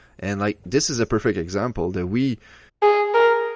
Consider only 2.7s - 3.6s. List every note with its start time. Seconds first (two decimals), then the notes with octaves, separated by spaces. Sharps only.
2.82 G#4
3.14 A#4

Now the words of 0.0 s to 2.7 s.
and like this is a perfect example that we